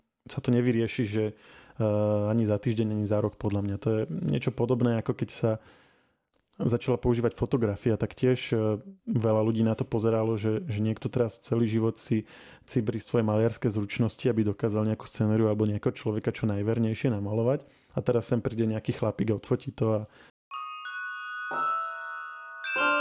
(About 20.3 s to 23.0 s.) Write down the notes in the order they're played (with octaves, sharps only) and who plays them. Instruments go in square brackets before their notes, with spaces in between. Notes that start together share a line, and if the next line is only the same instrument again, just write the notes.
[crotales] C#6 D#6
F#6
[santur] E5 A#5
[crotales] G6 D7 E7
[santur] D4 C5 [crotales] F6 F7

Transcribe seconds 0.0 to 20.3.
sa to nevyrieši, že uh, ani za týždeň, ani za rok podľa mňa. To je niečo podobné, ako keď sa začala používať fotografia, tak tiež e, veľa ľudí na to pozeralo, že, že niekto teraz celý život si cibri svoje maliarské zručnosti, aby dokázal nejakú scenériu alebo nejakého človeka čo najvernejšie namalovať. A teraz sem príde nejaký chlapík a odfotí to a